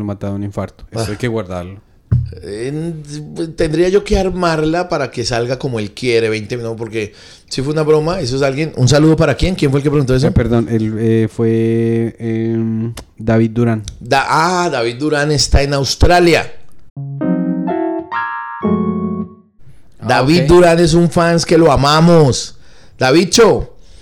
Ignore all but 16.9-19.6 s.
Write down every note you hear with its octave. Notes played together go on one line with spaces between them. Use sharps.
C#3
F3 F#3 C4 D#4
E4 F#4 E5 F5 A5
A#5 C6 D6 E6 F6 G#6
F#2 F3 G#3 A3 F#4 C#6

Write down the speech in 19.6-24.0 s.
Ah, David. Durán es un fans que lo amamos. David Cho,